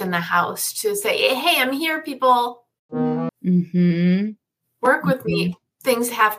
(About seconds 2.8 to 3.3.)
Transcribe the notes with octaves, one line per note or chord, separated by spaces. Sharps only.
D#3 B3
E3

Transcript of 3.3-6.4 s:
Mm-hmm. Work with mm-hmm. me. Things have